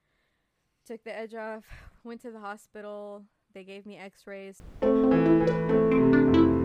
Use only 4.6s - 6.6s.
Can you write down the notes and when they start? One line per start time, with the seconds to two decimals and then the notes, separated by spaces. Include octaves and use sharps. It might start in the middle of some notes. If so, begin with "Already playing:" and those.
4.82 A3 C4
5.03 C4
5.11 E3
5.26 E4
5.40 E3
5.47 B4
5.69 A3 C4
5.92 C4
5.98 C3
6.13 D4
6.28 F2
6.34 E4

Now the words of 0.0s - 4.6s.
Took the edge off, went to the hospital. They gave me x rays.